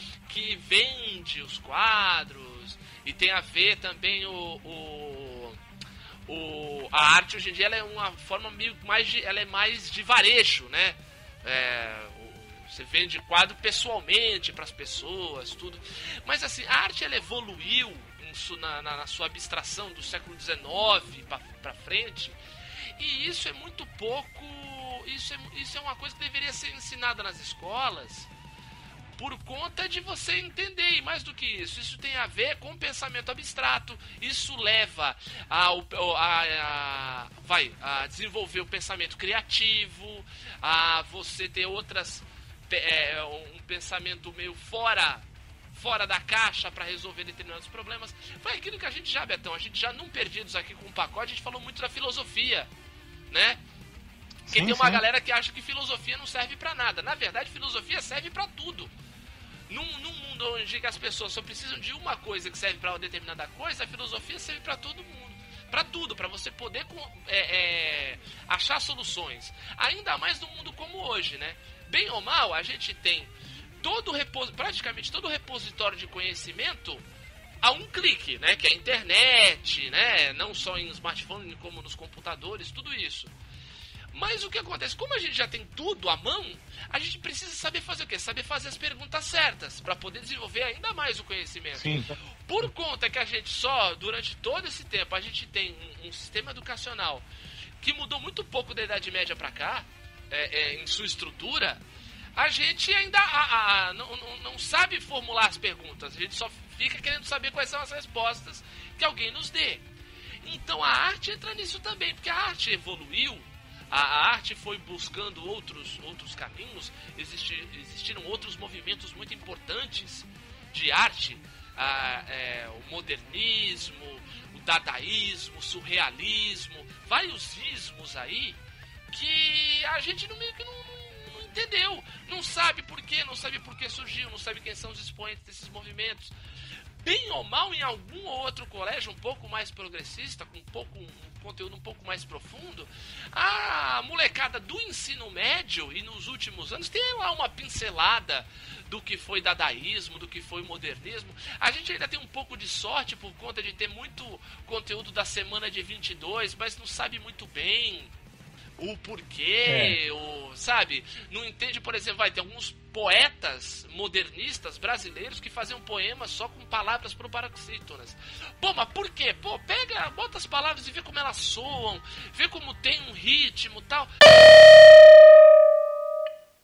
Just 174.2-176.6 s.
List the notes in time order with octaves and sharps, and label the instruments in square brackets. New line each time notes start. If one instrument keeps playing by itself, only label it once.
[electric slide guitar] D5 D#5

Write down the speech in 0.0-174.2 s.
que vende os quadros e tem a ver também o, o, o- a arte hoje em dia é uma forma meio mais de, ela é mais de varejo, né? É, você vende quadro pessoalmente para as pessoas, tudo. Mas assim, a arte ela evoluiu na, na- na sua abstração do século XIX para frente. E isso é muito pouco. Isso é, isso é uma coisa que deveria ser ensinada nas escolas por conta de você entender. E mais do que isso, isso tem a ver com pensamento abstrato. Isso leva ao- a, a- vai, a desenvolver o pensamento criativo, a você ter outras. É, um pensamento meio fora fora da caixa para resolver determinados problemas. Foi aquilo que a gente já, Betão, a gente já não perdidos aqui com o pacote, a gente falou muito da filosofia, né? Porque Sim, tem uma sim. galera que acha que filosofia não serve para nada. Na verdade, filosofia serve para tudo. Num, num mundo onde as pessoas só precisam de uma coisa que serve para uma determinada coisa, a filosofia serve para todo mundo. Para tudo, para você poder é, é, achar soluções. Ainda mais num mundo como hoje, né? Bem ou mal, a gente tem todo o repos- praticamente todo o repositório de conhecimento a um clique, né? Que é a internet, né? Não só em smartphone como nos computadores, tudo isso. Mas o que acontece? Como a gente já tem tudo à mão, a gente precisa saber fazer o quê? Saber fazer as perguntas certas para poder desenvolver ainda mais o conhecimento. Sim. Por conta que a gente só, durante todo esse tempo, a gente tem um, um sistema educacional que mudou muito pouco da Idade Média para cá, é, é, em sua estrutura, a gente ainda a- a- não, não- não sabe formular as perguntas. A gente só fica querendo saber quais são as respostas que alguém nos dê. Então a arte entra nisso também, porque a arte evoluiu, a, arte foi buscando outros, outros caminhos, existi- existiram outros movimentos muito importantes de arte, é, o modernismo, o dadaísmo, o surrealismo, vários ismos aí que a gente não, meio que não, não- entendeu, não sabe por quê, não sabe por que surgiu, não sabe quem são os expoentes desses movimentos bem ou mal em algum ou outro colégio um pouco mais progressista, com um, pouco, um conteúdo um pouco mais profundo, a molecada do ensino médio e nos últimos anos tem lá uma pincelada do que foi dadaísmo, do que foi modernismo. A gente ainda tem um pouco de sorte por conta de ter muito conteúdo da semana de 22, mas não sabe muito bem o porquê, o, sabe? Não entende, por exemplo, vai ter alguns poetas modernistas brasileiros que faziam poemas só com palavras proparoxítonas. Pô, mas por quê? Pô, pega, bota as palavras e vê como elas soam, vê como tem um ritmo tal.